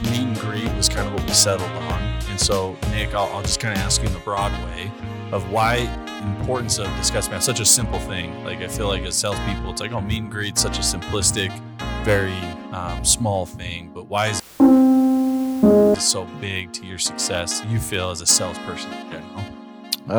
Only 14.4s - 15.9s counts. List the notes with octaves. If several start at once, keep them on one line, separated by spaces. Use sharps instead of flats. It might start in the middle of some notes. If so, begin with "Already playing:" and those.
C4
G#3